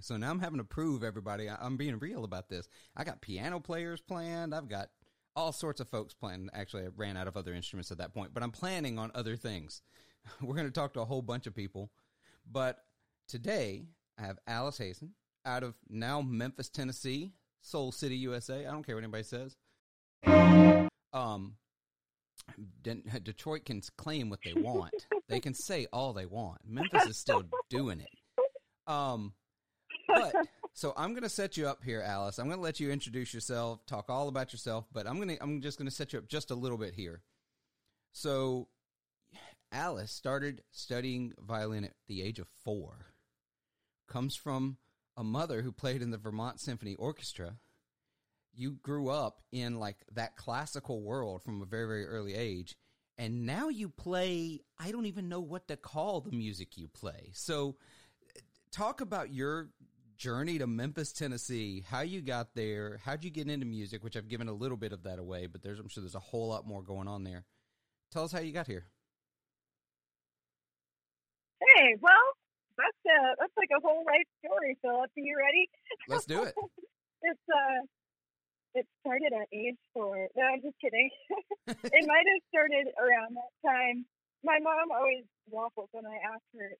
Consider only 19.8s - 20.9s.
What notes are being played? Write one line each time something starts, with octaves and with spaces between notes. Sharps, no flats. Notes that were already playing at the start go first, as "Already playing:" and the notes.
F#2 F3 D#4